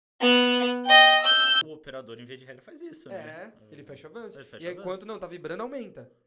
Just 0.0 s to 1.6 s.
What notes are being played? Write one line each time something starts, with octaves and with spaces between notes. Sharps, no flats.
B3
D#5 G5
E6 G6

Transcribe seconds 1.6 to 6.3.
O operador, em vez de regra, faz isso, É, né? ele fecha o avanço. Fecha e aí, o avanço. quando não tá vibrando, aumenta.